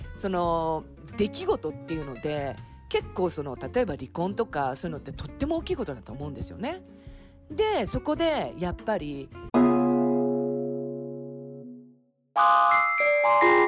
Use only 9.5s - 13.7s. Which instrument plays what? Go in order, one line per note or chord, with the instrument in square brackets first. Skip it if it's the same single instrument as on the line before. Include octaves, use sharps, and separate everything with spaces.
[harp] C#3 B3 F4 E5 G#5 D#6
[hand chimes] F5 G#5 C6 D6 D#6 F#6
E6 C7
D5 C7 D7
G#5 A#5 C6 D6
F4 G#4 G5 B5 A#6 C7